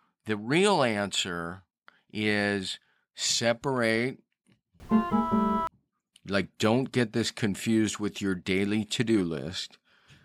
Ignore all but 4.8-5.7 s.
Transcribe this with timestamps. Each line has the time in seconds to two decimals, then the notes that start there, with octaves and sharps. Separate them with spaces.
4.91 G3 A3 F4
5.11 G#3 A#3 E4
5.31 G3 A3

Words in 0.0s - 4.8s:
the real answer is separate,